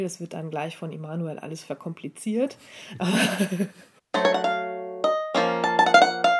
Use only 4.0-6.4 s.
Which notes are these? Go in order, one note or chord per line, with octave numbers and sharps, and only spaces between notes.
F#3 A3 C5
C#5
F#5
F5
D#5
F3 A#3 C#4
A5
A5
F#5
F5
F#5
F5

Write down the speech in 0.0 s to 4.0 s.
Es wird dann gleich von Immanuel alles verkompliziert. Wir